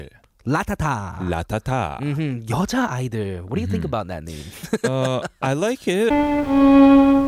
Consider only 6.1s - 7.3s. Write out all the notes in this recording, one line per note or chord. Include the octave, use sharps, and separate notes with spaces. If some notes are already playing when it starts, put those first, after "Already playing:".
Already playing: D4
C#4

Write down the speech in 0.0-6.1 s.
아이들. Latata. 라타타. Mm-hmm. 여자 아이들. What do you think about that name? uh, I like it.